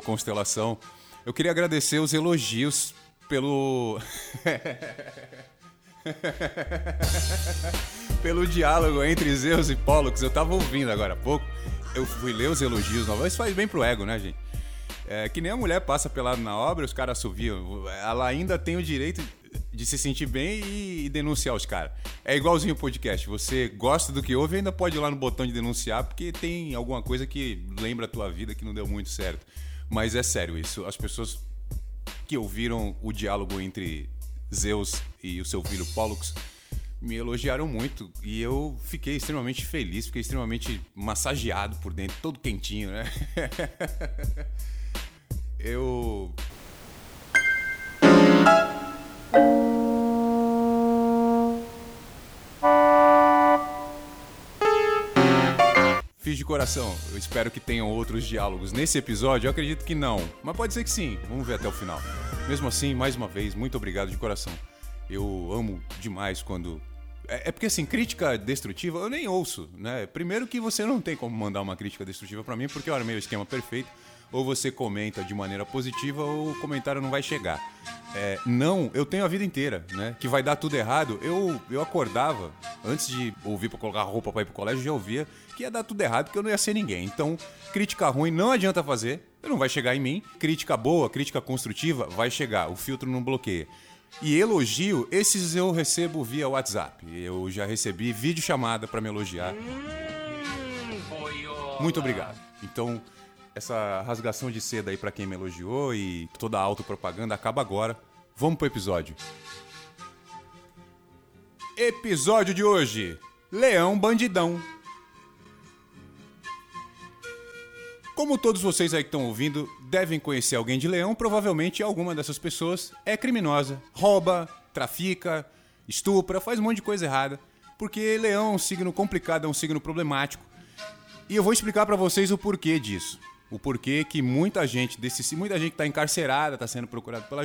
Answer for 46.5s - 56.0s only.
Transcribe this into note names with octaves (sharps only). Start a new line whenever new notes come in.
G6 C7
F3 F#3 G#3 C#4 D4
E5 G#5 E6 F6
A#3 D4 C#5 F5
D4 D5 F#5 B5
G#4 A4
C3 F3 C#4 F#4
D5 F5 C#6
F#2 C5 D6 C7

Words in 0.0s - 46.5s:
constelação. Eu queria agradecer os elogios pelo pelo diálogo entre Zeus e Pollux. Eu tava ouvindo agora há pouco eu fui ler os elogios novos. Isso faz bem pro ego, né, gente? É, que nem a mulher passa pelado na obra, os caras assoviam. Ela ainda tem o direito de se sentir bem e, denunciar os caras. É igualzinho o podcast. Você gosta do que ouve, ainda pode ir lá no botão de denunciar, porque tem alguma coisa que lembra a tua vida que não deu muito certo. Mas é sério isso. As pessoas que ouviram o diálogo entre Zeus e o seu filho Pollux me elogiaram muito e eu fiquei extremamente feliz, fiquei extremamente massageado por dentro, todo quentinho, né? eu